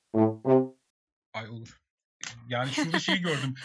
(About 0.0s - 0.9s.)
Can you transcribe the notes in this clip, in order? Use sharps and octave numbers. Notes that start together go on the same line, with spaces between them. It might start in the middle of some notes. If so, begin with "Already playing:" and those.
A2
C3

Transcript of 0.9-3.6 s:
Ay olur. Yani şurada şeyi gördüm.